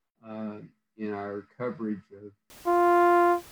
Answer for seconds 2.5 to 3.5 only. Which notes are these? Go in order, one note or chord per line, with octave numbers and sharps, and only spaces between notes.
F4